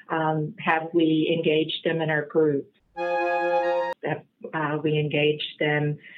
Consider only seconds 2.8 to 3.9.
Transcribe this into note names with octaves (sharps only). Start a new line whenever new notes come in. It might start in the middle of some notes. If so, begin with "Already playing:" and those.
F3 G#5
F3
F3
G#5
F3 A#5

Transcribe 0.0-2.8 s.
Um, have we engaged them in our groups?